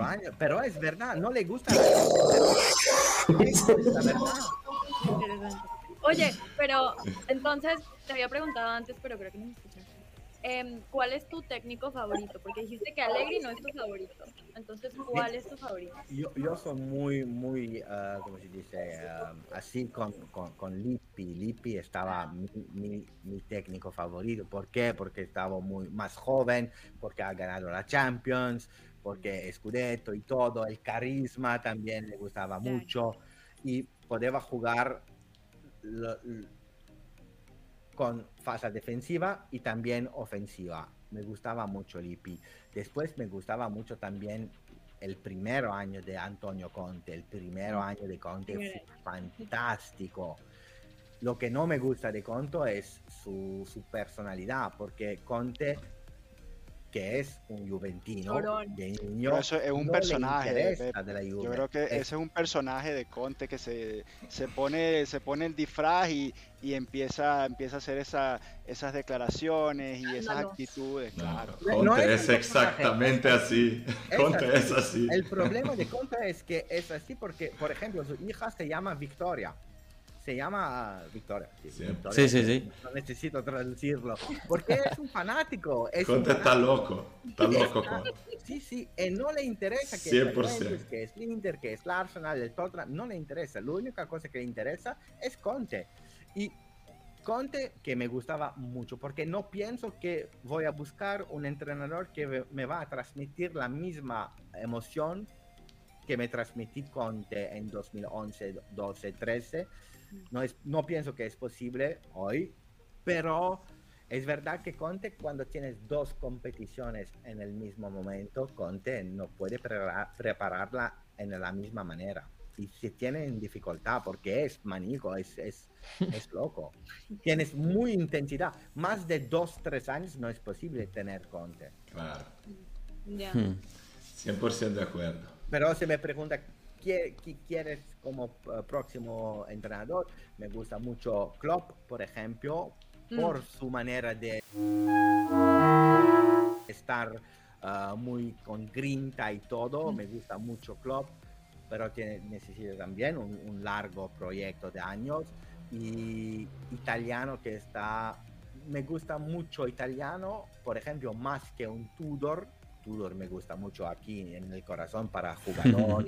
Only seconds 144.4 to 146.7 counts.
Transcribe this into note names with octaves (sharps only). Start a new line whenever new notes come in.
G#2
G#5
F#2 E4
D#3
A#2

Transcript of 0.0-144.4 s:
años. Pero es verdad, no le gusta es verdad. Interesante. Oye, pero entonces te había preguntado antes, pero creo que no me escuchaste. Em, ¿Cuál es tu técnico favorito? Porque dijiste que Allegri no es tu favorito. Entonces, ¿cuál es tu favorito? Yo, yo soy muy, muy, ah, ¿cómo se dice? Ah, así con, con, con Lippi. Lippi estaba mi, mi, mi técnico favorito. ¿Por qué? Porque estaba muy más joven, porque ha ganado la Champions, porque Scudetto y todo. El carisma también le gustaba mucho y podía jugar lo- lo- con fase defensiva y también ofensiva. Me gustaba mucho Lippi. Después me gustaba mucho también el primer año de Antonio Conte. El primer año de Conte fue fantástico. Lo que no me gusta de Conte es su, su personalidad, porque Conte, que es un juventino, de niño, Pero eso es un no personaje, de la Juve. Yo creo que Es- ese es un personaje de Conte que se, se pone se pone el disfraz y, y empieza, empieza a hacer esa, esas declaraciones y esas actitudes, No, claro. Conte No es es, exactamente así. Es Conte así. es así. El problema de Conte es que es así porque, por ejemplo, su hija se llama Victoria. Se llama Victoria. Sí. Victoria. Sí, sí, sí. No necesito traducirlo. Porque es un fanático. Es un Conte está fanático. loco. Está loco. Sí, sí, y no le interesa que es la 100%. Juventus, que es Inter, que es el Arsenal, el Tottenham, no le interesa. La única cosa que le interesa es Conte. Y Conte que me gustaba mucho, porque no pienso que voy a buscar un entrenador que me va a transmitir la misma emoción que me transmití Conte en 2011, 12, 13. No, es, no pienso que es posible hoy, pero es verdad que Conte cuando tienes dos competiciones en el mismo momento, Conte no puede prepara- prepararla en la misma manera. Y se tiene en dificultad porque es manico, es, es, es loco. Tienes muy intensidad. Más de dos, tres años no es posible tener Conte. Claro. Ya. Hmm. 100% de acuerdo. Pero si me pregunta qué quieres como eh, próximo entrenador, me gusta mucho Klopp, por ejemplo, Mm. por su manera de